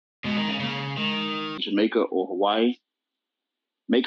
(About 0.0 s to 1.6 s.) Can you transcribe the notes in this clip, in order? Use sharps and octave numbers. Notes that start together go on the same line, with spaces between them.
B2 G#3
D#3
C#3
C#3 A#3
D#3 G#3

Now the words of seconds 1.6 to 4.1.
Jamaica or Hawaii, make